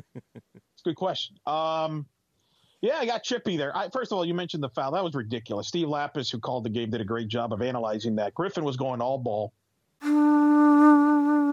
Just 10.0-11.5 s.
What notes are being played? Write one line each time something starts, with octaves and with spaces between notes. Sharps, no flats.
D4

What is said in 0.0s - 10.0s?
It's a good question. Um, yeah, I got chippy there. I, first of all, you mentioned the foul. That was ridiculous. Steve Lappas, who called the game, did a great job of analyzing that. Griffin was going all ball.